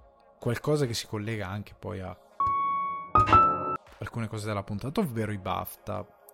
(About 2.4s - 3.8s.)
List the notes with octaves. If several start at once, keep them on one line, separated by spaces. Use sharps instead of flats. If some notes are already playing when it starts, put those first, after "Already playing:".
Already playing: C#6
D#6
E6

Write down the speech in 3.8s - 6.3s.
alcune cose della puntata ovvero i BAFTA